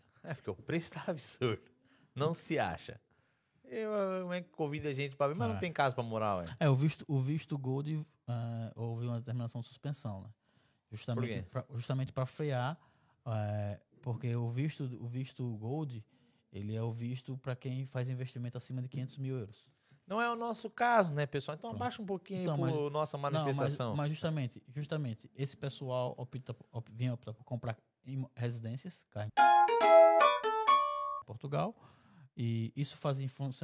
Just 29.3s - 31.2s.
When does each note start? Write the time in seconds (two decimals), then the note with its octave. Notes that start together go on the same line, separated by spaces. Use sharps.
29.37 F4 G#5
29.68 A#4
29.81 E4 G#4 E5
30.20 B4 D5 C#6 D6
30.44 A4
30.67 D5 C#6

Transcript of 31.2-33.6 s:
Portugal, e isso faz influ,